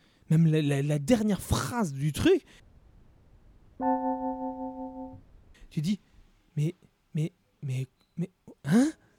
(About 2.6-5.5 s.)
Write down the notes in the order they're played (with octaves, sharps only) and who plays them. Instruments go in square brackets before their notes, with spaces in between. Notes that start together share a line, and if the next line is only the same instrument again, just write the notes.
[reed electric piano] C4 C5 F#5 A5